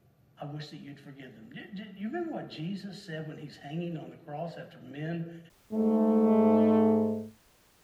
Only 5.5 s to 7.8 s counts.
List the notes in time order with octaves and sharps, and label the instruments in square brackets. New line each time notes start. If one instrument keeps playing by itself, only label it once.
[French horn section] G#2 A3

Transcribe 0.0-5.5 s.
I wish that you'd forgive them. Do, do, you remember what Jesus said when he's hanging on the cross after men